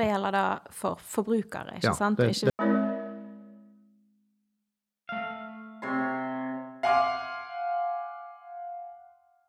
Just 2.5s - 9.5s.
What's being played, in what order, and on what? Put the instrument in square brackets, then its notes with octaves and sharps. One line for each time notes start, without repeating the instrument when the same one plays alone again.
[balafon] G#3 C4 E4 A#4 C#5 D5
[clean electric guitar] A3 F5
[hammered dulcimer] C3 C#5 C6
[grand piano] F5 F#5 G#5 C6 D6 F6